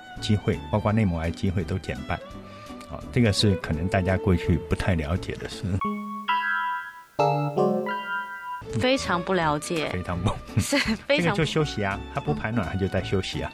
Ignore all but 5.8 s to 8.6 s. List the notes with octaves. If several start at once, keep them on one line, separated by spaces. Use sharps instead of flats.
G#3 C#6
B5 E6 F6 G6 G#6
D3 D4 G#4 A#4 F5 E6
F#3 G#3 F#4 C5 D5
B5 F6 G6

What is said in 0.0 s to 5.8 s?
机会，包括内膜癌机会都减半。好，这个是可能大家过去不太了解的事，